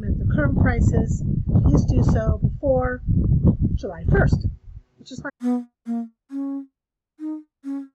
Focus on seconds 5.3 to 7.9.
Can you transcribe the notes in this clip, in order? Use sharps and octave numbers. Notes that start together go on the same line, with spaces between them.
B3
A#3
C#4
D#4
C#4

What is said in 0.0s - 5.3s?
at the current prices, please do so before July 1st, which is my